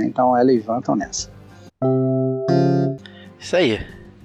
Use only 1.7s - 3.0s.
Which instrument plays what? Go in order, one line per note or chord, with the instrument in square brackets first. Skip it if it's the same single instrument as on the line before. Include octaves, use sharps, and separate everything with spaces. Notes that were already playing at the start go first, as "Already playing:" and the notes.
[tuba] C3 [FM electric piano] G4 E5
[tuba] C#3 [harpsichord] F3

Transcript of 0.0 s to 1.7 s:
Então ela e Ivan estão nessa.